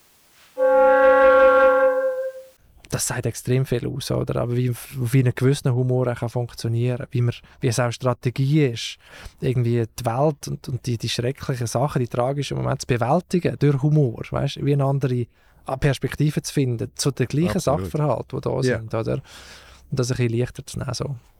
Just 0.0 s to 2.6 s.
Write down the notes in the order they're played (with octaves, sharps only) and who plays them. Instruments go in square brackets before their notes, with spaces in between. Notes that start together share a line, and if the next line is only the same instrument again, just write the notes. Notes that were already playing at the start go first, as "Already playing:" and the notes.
[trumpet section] C#4 [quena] C5